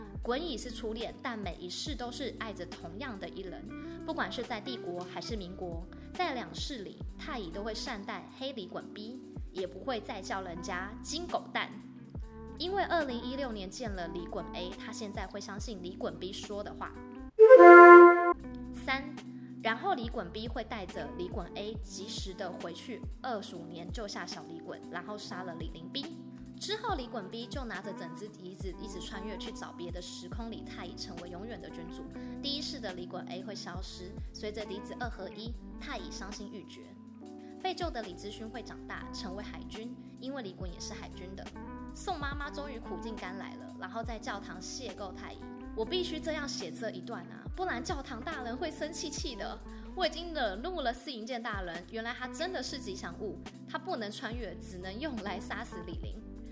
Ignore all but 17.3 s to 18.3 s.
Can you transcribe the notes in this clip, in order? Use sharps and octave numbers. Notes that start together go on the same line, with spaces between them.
A4
C5
F4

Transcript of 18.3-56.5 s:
三，然后李滚 B 会带着李滚 A 及时的回去二十五年救下小李滚，然后杀了李林 B。之后，李衮 B 就拿着整只笛子一直穿越去找别的时空里太乙成为永远的君主。第一世的李衮 A 会消失，随着笛子二合一，太乙伤心欲绝。被救的李知勋会长大成为海军，因为李衮也是海军的。宋妈妈终于苦尽甘来了，然后在教堂邂逅太乙。我必须这样写这一段啊，不然教堂大人会生气气的。我已经惹怒了四营剑大人，原来他真的是吉祥物，他不能穿越，只能用来杀死李陵。